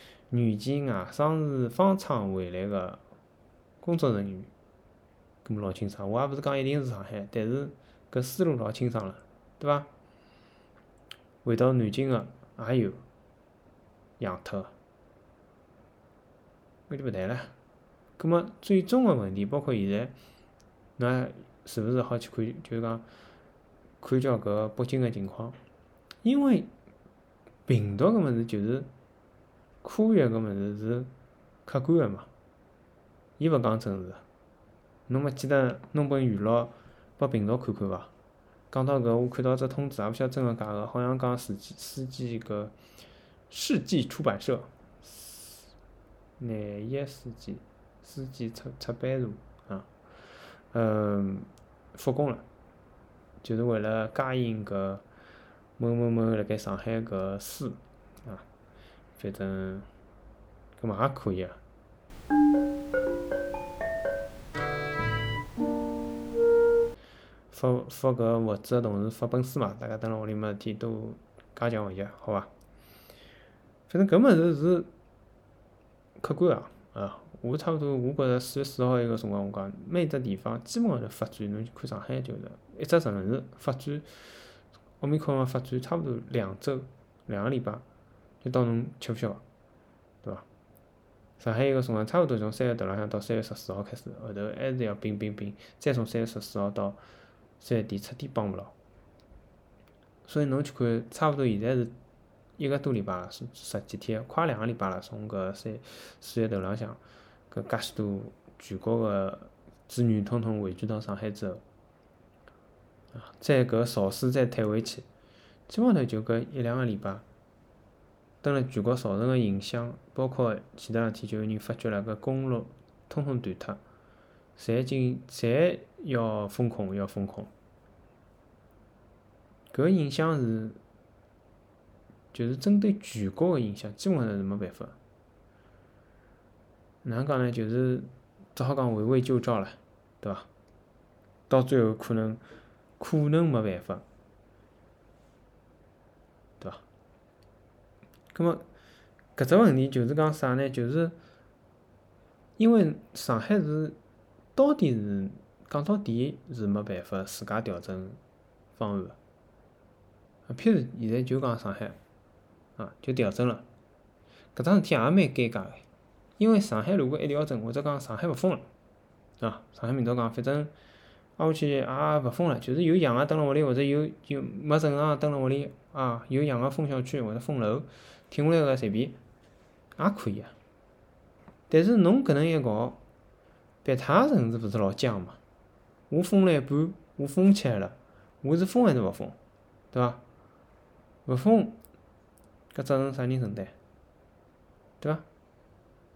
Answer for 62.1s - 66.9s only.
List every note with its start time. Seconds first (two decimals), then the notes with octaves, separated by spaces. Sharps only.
62.30 D4
62.54 C#5
62.94 C5
63.07 F4
63.31 C#5
63.54 A5
63.81 E5
64.05 C#5
64.55 B2 D3 E4
64.99 A1 B5
65.57 A#3 D4
66.34 A#4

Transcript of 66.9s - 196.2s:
发发搿物资个同时发本书嘛，大家蹲辣屋里没事体都加强学习，好伐？反正搿物事是客观个，啊，我差勿多，我觉着四月四号埃个辰光，我讲每只地方基本上侪发展，侬去看上海就是一只城市发展，奥密克戎发展差勿多两周，两个礼拜。就到侬吃勿消，对伐？上海一个辰光差勿多从三月头浪向到三月十四号开始，后头还是要冰冰冰，再从三月十四号到三月底彻底帮勿牢，所以侬去看，差勿多现在是。一个多礼拜了，十十几天，快两个礼拜了。从搿三四月头浪向，搿介许多全国个资源统统汇聚到上海之后，啊，再搿潮水再退回去，基本上头就搿一两个礼拜，蹲辣全国造成个影响，包括前头两天就有人发觉了，搿公路通通断脱，侪进侪要封控，要封控，搿影响是。就是针对全国个影响，基本上是没办法。哪能讲呢？就是只好讲围魏救赵了，对伐？到最后可能可能没办法，对伐？葛末搿只问题就是讲啥呢？就是因为上海是到底是讲到底是没办法自家调整方案个。譬如现在就讲上海。啊，就调整了，搿桩事体也蛮尴尬个，因为上海如果一调整，或者讲上海勿封了，啊，上海明朝讲，反正挨下去也勿封了，就是有阳个蹲辣屋里，或者有有没正常蹲辣屋里，啊，有阳个封小区或者封楼，听下来个随便，也可以啊。但是侬搿能一搞，别他城市勿是老僵嘛？我封了一半，我封起来了，我是封还是勿封？对伐？勿封。搿责任啥人承担？对伐？